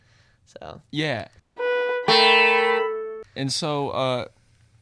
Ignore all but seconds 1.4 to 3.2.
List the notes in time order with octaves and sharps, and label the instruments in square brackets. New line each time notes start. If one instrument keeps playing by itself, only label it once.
[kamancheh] B4
[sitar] A3 [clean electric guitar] A#4 G5 [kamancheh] B5